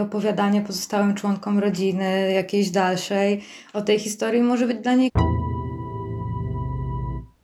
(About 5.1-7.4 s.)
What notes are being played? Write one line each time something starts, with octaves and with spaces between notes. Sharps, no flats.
A#1 E2 A2 C3 B5